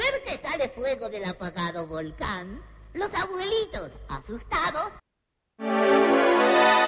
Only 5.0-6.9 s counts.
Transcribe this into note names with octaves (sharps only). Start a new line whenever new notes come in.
A3 C#4 G4 D5
F4 B4 C#5
D#5 F#5 A5 B5 D#6 A6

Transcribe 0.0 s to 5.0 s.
ver que sale fuego del apagado volcán, los abuelitos, asustados,